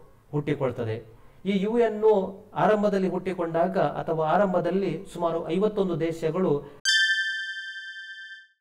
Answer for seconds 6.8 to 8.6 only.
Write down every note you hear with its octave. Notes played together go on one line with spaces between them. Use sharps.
G6 A6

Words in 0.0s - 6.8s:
ಹುಟ್ಟಿಕೊಳ್ತದೆ. ಈ ಯು ಎನ್ ಆರಂಭದಲ್ಲಿ ಹುಟ್ಟಿಕೊಂಡಾಗ ಅಥವಾ ಆರಂಭದಲ್ಲಿ ಸುಮಾರು ಐವತ್ತೊಂದು ದೇಶಗಳು